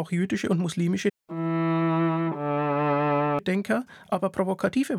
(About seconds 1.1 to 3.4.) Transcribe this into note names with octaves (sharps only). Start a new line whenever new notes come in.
E3
D3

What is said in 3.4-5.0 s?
Denker aber provokative